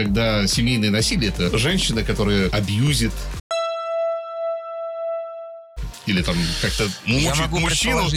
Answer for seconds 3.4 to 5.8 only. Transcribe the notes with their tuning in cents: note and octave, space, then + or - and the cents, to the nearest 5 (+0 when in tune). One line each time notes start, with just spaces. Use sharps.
E5 +10